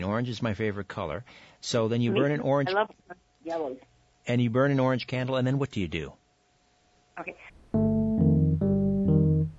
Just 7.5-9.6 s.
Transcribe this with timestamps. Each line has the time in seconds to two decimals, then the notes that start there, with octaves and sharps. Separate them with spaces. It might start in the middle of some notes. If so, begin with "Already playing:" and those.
7.74 G1 A3
8.18 F2 D#3
8.61 G1 G3
9.05 F2 D#3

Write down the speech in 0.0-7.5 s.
Orange is my favorite color. So then you Me burn an orange I love yellows. and you burn an orange candle and then what do you do? Okay.